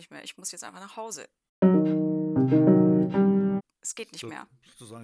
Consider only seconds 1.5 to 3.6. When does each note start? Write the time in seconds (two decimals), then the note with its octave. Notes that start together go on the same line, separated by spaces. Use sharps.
1.62 F#3
1.74 D#3
2.36 C3
2.52 D#3
2.67 F#3
3.14 G3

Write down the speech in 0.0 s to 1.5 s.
nicht mehr, ich muss jetzt einfach nach Hause.